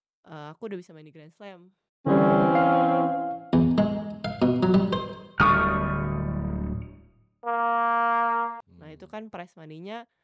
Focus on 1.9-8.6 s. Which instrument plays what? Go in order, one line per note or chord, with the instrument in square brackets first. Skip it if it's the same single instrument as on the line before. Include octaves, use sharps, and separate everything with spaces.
[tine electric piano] D3 G3 [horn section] E3 C4 C#4
[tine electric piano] F5
[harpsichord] E2
G#3
F5
B2
F#3
G3
C5
[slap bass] D1 D3 G3 [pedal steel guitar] C#6 D#6 F6
[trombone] A#3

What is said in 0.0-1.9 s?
eh, aku udah bisa main di Grand Slam.